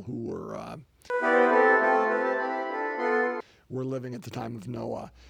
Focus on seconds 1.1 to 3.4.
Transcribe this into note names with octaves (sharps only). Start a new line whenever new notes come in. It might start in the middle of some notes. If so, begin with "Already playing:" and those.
Already playing: B4
B3 E4 G4 D5
C5
B4
C4 G4 A4
A3 C4 F4 A4
C4 G4 B4
A5
C4 E4 G4 B5
D4 F4 A4
B3 F4 A4 C6
C6